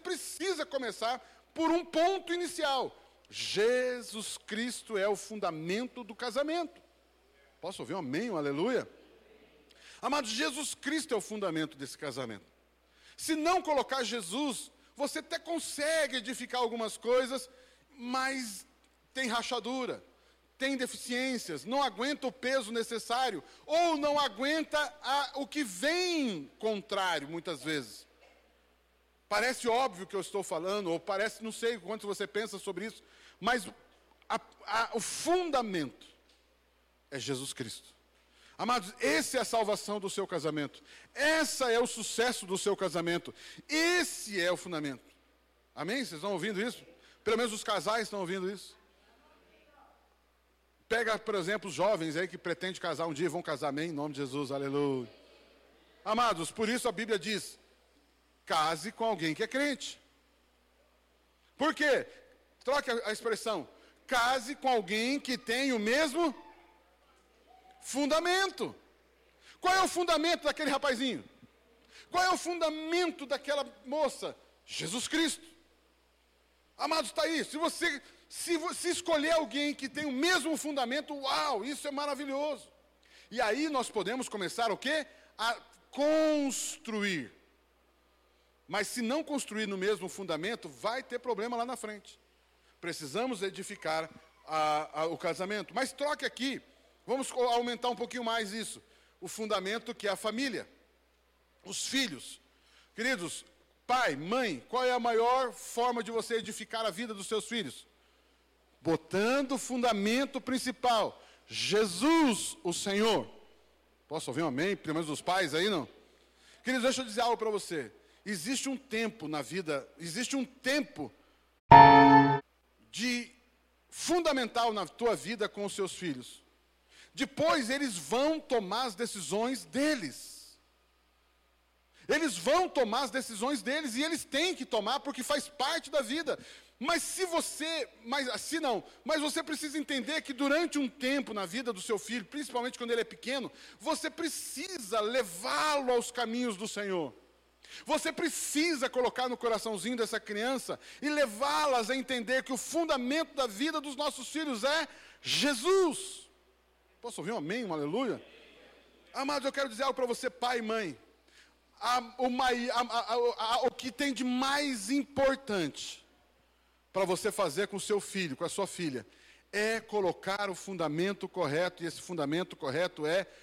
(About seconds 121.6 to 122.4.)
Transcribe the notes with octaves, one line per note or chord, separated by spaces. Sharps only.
C#3 C#4 A4 F5 A#5